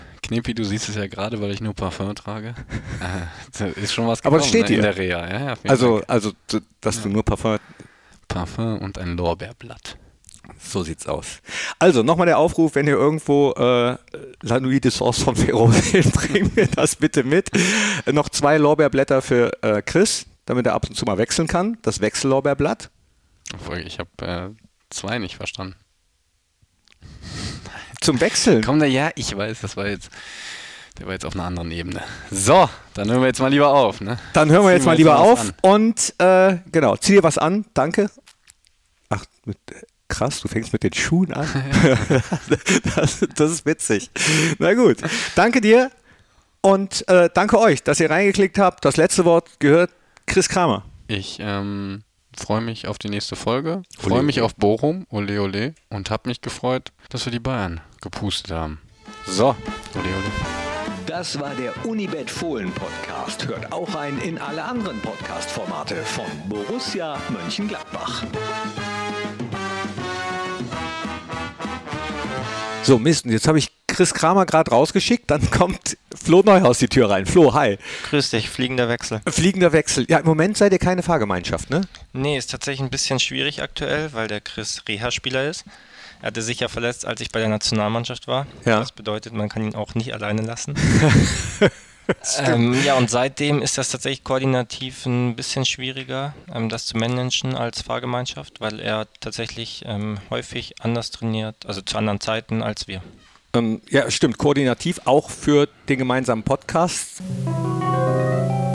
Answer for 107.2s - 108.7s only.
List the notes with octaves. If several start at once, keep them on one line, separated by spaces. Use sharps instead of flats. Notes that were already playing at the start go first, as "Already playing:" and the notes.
Already playing: F#3
C3
E4
E3
F#4
C3 F#4
C5
C3 D#5
D#5
F#3 E5
G5
F#3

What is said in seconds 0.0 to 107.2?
Knepi, du siehst es ja gerade, weil ich nur Parfum trage. Äh, da ist schon was Aber das gekommen, steht ne, dir. in der Reha. Ja, ja, Also, Dank. also, dass du nur Parfum. Parfum und ein Lorbeerblatt. So sieht's aus. Also nochmal der Aufruf, wenn ihr irgendwo äh, La Nuit de Source von Ferro seht, bringt mir das bitte mit. Äh, noch zwei Lorbeerblätter für äh, Chris, damit er ab und zu mal wechseln kann. Das Wechsellorbeerblatt. Ich habe äh, zwei nicht verstanden. Zum Wechseln. Komm da, ja, ich weiß, das war jetzt, der war jetzt auf einer anderen Ebene. So, dann hören wir jetzt mal lieber auf, ne? Dann hören wir jetzt mal lieber auf an. und äh, genau, zieh dir was an, danke. Ach, mit, krass, du fängst mit den Schuhen an. das, das ist witzig. Na gut, danke dir und äh, danke euch, dass ihr reingeklickt habt. Das letzte Wort gehört Chris Kramer. Ich ähm, freue mich auf die nächste Folge, freue mich auf Bochum, ole ole, und habe mich gefreut, dass wir die Bayern gepustet haben. So, ole ole. Das war der Unibet Fohlen Podcast. Hört auch rein in alle anderen Podcast-Formate von Borussia Mönchengladbach. So, Mist, und jetzt habe ich Chris Kramer gerade rausgeschickt, dann kommt Flo Neuhaus die Tür rein. Flo, hi. Grüß dich, fliegender Wechsel. Fliegender Wechsel. Ja, im Moment seid ihr keine Fahrgemeinschaft, ne? Nee, ist tatsächlich ein bisschen schwierig aktuell, weil der Chris Reha-Spieler ist. Er hatte sich ja verletzt, als ich bei der Nationalmannschaft war. Ja. Das bedeutet, man kann ihn auch nicht alleine lassen. ähm, ja, und seitdem ist das tatsächlich koordinativ ein bisschen schwieriger, ähm, das zu managen als Fahrgemeinschaft, weil er tatsächlich ähm, häufig anders trainiert, also zu anderen Zeiten als wir. Ähm, ja, stimmt. Koordinativ auch für den gemeinsamen Podcast.